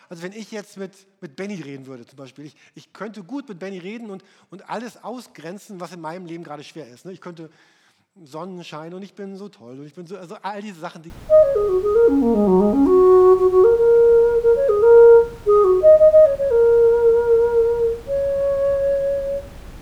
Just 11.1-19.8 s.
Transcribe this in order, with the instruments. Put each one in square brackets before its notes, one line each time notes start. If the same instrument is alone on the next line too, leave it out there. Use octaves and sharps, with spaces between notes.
[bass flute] D#5
C#5
G#4
F#4
G#4
A#4
C#4
A#3
G#3
F#3
G#3
C#4
F#4
F#4
F#4
A#4
A#4
A#4
C#5
G#4
A#4
G#4
F#4
D#5
D#5
D#5
C#5
C#5
A#4
C#5